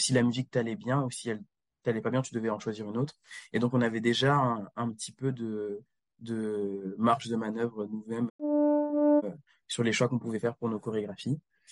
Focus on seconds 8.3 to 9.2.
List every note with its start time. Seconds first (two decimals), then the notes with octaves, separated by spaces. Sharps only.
8.41 D4
8.91 D4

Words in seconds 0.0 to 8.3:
si la musique t'allait bien ou si elle t'allait pas bien, tu devais en choisir une autre. Et donc on avait déjà un petit peu de, de marge de manœuvre nous-mêmes